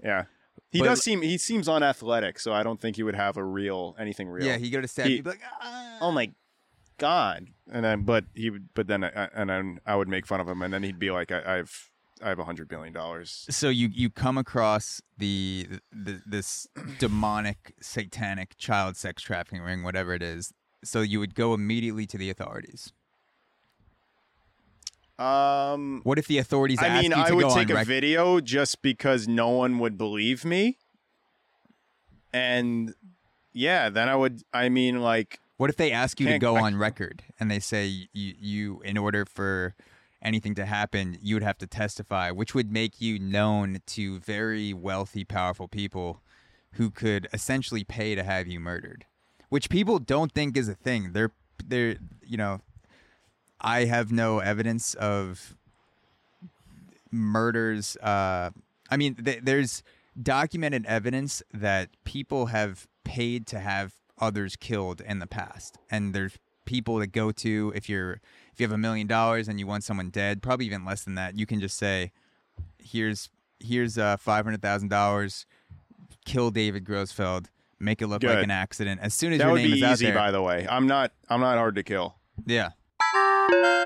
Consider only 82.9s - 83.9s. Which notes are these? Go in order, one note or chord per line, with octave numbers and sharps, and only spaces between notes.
A5 B5 E6 G#6
G4 C6 A6 A#6
F4 C#5
F5 G6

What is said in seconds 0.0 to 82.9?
Yeah. He But- does seem he seems unathletic, so I don't think he would have a real anything real. Yeah. He go to stab. He- He'd be like, ah. oh my god. And then but he would but then I, and then I would make fun of him and then he'd be like I, I've I have a hundred billion dollars. so you you come across the, the this demonic satanic child sex trafficking ring whatever it is so you would go immediately to the authorities Um what if the authorities I mean you to I would take a rec- video just because no one would believe me. And yeah, then I would I mean like what if they ask you to go I- on record and they say you, you in order for anything to happen you would have to testify which would make you known to very wealthy powerful people who could essentially pay to have you murdered which people don't think is a thing they're they're you know i have no evidence of murders uh i mean th- there's documented evidence that people have paid to have others killed in the past. And there's people that go to if you're if you have a million dollars and you want someone dead probably even less than that you can just say here's here's uh $500000 kill david grossfeld make it look like an accident. As soon as that your would name be is out easy there by the way. I'm not I'm not hard to kill. yeah